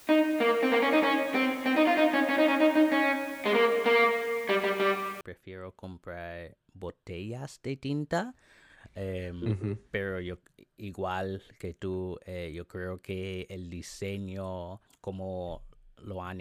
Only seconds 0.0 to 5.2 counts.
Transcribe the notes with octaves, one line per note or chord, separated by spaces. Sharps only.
D#4
A#3
C4
A#3
C#4
D#4
C#4
C4
C4
D#4
F4
D#4
C#4
C#4
D#4
C#4
D#4
D#4
C#4
G#3
A#3
A#3
G3
G3
G3